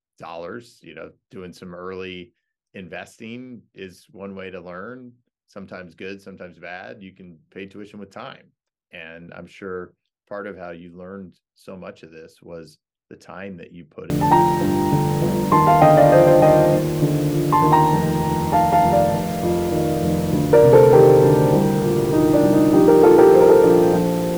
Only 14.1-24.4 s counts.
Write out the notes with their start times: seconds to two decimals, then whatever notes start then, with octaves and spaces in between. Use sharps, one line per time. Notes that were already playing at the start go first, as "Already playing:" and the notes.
Already playing: F1 D3
14.21 A5
14.31 F3 G5 A#5
14.61 G2
14.92 D3
15.21 G1
15.52 D#2 A5 C6
15.67 F5 A5
15.81 D3 D#5 G5
15.97 D5 F5
16.12 F3 C5 D#5
16.27 C5 D#5
16.42 D#2 D#5 G5
16.72 D#2
17.02 D3
17.32 F3
17.52 A5 C6
17.62 D#2
17.72 G5 A#5
17.92 F1
18.23 F2
18.52 D#3 F5 A5
18.72 F5 A5
18.82 F1
18.92 D5 F5
19.12 F1
19.43 F2
19.72 D#3
20.02 F1
20.33 D2
20.53 A#4 D5
20.63 C3
20.73 A4 C5
20.93 D#3 G4 A#4
21.23 D2
21.53 C2
21.83 A#2
22.13 F3 D#4
22.33 D4
22.43 C2
22.53 D#4
22.73 A#1 D#4 G4
22.88 G4 A#4
23.03 A#2 F4 A4
23.18 G4 A#4
23.33 F3 C5
23.41 A#4
23.48 A4 C5
23.63 A#1
23.93 A#1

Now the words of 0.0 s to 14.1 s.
dollars, you know, doing some early investing is one way to learn. Sometimes good, sometimes bad. You can pay tuition with time. And I'm sure part of how you learned so much of this was the time that you put